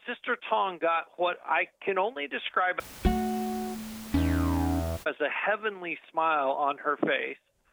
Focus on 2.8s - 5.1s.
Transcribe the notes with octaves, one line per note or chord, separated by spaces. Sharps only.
A3 F#4 F#5
E2 C#4 D#4